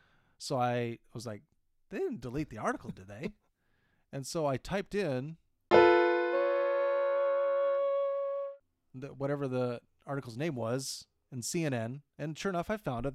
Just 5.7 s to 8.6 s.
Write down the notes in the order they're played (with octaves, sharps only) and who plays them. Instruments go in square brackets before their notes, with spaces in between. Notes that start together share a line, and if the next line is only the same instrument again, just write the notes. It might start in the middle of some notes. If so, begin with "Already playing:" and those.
[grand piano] F4 A4 B4
[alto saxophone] C#5